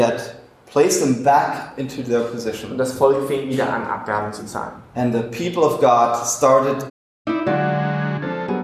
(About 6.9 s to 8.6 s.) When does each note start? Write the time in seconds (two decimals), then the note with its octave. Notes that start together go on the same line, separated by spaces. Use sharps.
7.27 D#4 E4 D5 E5
7.47 D3 F#3 G#3 F4 F#4 D5
8.22 F3 C4 D4 A4
8.48 F#3 G3 B3 G#4